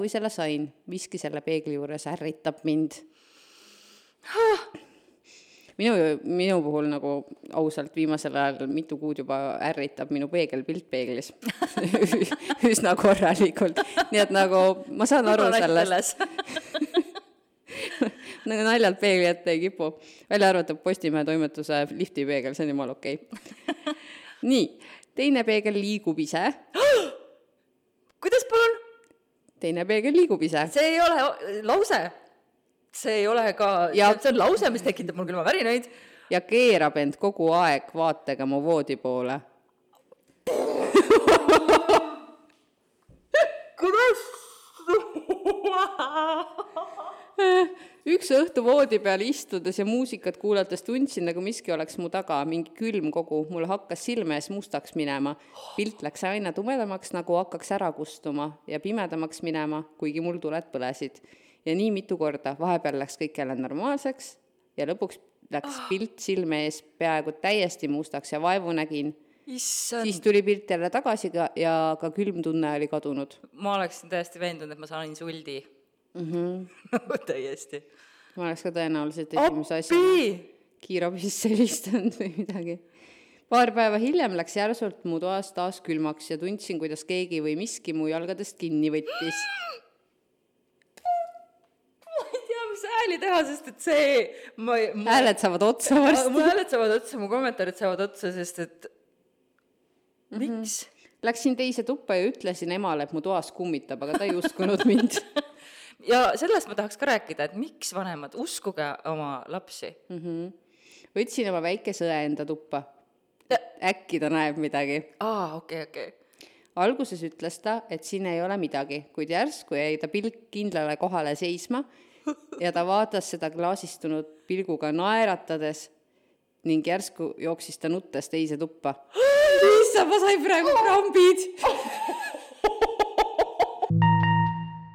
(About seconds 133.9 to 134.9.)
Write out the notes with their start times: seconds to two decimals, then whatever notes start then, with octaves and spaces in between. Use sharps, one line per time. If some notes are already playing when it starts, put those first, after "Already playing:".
Already playing: A2 E3
134.02 A#5
134.23 A#5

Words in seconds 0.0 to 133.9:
kui selle sain. miski selle peegli juures ärritab mind. minu, minu puhul nagu ausalt viimasel ajal mitu kuud juba ärritab minu peegelpilt peeglis üsna korralikult, nii et nagu ma saan aru sellest, nagu naljalt peegli ette ei kipu, välja arvatud Postimehe toimetuse liftipeegel, see on jumala okei okay. nii, teine peegel liigub ise, kuidas palun? teine peegel liigub ise see ei ole lause. see ei ole ka, Ja- see on lause, mis tekitab mul külmavärinaid. ja keerab end kogu aeg vaatega mu voodi poole. kuidas? üks õhtu voodi peal istudes ja muusikat kuulates tundsin, nagu miski oleks mu taga, mingi külm kogu, mul hakkas silme ees mustaks minema. pilt läks aina tumedamaks, nagu hakkaks ära kustuma ja pimedamaks minema, kuigi mul tuled põlesid. ja nii mitu korda, vahepeal läks kõik jälle normaalseks ja lõpuks läks pilt silme ees peaaegu täiesti mustaks ja vaevu nägin. issand, siis tuli pilt jälle tagasi ka ja ka külm tunne oli kadunud. ma oleksin täiesti veendunud, et ma saan insuldi mm. -hmm. täiesti. ma oleks ka tõenäoliselt esimese asjana kiirabisse helistanud või midagi. paar päeva hiljem läks järsult mu toas taas külmaks ja tundsin, kuidas keegi või miski mu jalgadest kinni võttis. hääli teha, sest et see, ma, ma, hääled saavad otsa mu varsti. hääled saavad otsa, mu kommentaarid saavad otsa, sest et miks? Läksin teise tuppa ja ütlesin emale, et mu toas kummitab, aga ta ei uskunud mind. Ja sellest ma tahaks ka rääkida, et miks vanemad, uskuge oma lapsi. võtsin oma väikese õe enda tuppa. äkki ta näeb midagi aa, okei, okei. alguses ütles ta, et siin ei ole midagi, kuid järsku jäi ta pilk kindlale kohale seisma ja ta vaatas seda klaasistunud pilguga naeratades ning järsku jooksis ta nuttes teise tuppa. issand, ma sain praegu krambid.